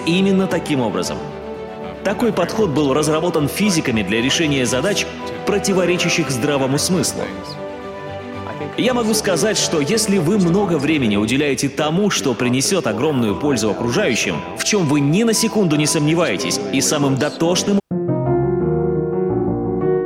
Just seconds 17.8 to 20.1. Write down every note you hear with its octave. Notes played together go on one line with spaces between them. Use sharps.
F3
C3 D#4
C#2 F4
F#3
D#2
F#3
D#3
F#3
A#1
A#1
F#3
D#3 F#4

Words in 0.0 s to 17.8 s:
именно таким образом. Такой подход был разработан физиками для решения задач, противоречащих здравому смыслу. Я могу сказать, что если вы много времени уделяете тому, что принесет огромную пользу окружающим, в чем вы ни на секунду не сомневаетесь и самым дотошным